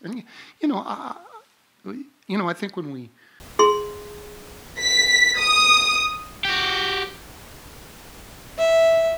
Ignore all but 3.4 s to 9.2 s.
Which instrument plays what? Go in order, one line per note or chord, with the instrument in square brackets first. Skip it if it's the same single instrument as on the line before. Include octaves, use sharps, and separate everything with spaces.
[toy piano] G#4 C6
[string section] B6
D#6
[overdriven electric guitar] F#4 G4
[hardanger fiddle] E5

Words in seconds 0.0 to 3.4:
And you know, I, you know, I think when we